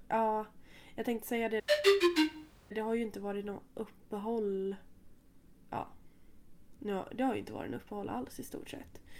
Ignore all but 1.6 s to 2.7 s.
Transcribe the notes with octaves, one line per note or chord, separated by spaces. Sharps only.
D5
G4
F4
D#4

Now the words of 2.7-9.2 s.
Det har ju inte varit något uppehåll. Ja. Det har ju inte varit något uppehåll alls i stort sett.